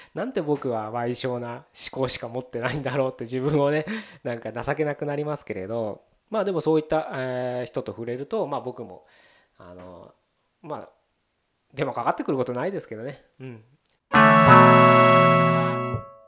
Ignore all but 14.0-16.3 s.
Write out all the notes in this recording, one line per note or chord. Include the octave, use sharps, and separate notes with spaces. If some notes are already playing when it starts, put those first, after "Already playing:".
D3 E3 A3 C#5 E5 G#5
B2 F#3 A3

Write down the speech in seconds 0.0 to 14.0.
なんて僕は賠償な思考しか持ってないんだろうって自分をねなんか情けなくなりますけれどまあでもそういった、え人と触れるとまあ僕もあのまあ電話かかってくることないですけどねうん